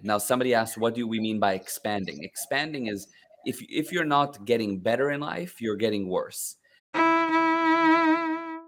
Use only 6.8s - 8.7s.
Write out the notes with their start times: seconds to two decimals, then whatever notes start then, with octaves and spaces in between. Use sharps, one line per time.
6.94 E4
7.31 E4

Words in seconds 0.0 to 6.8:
Now, somebody asked, what do we mean by expanding? Expanding is if if you're not getting better in life, you're getting worse.